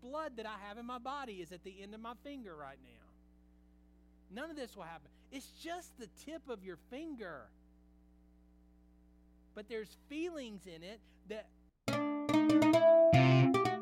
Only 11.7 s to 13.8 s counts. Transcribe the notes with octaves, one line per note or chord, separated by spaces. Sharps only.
C#4
D4
D4
D#4
D4
D#4
E4
C3 F4
G4
F#4